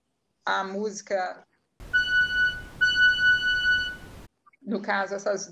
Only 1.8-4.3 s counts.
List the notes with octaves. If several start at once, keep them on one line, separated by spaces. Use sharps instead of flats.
F#6
F#6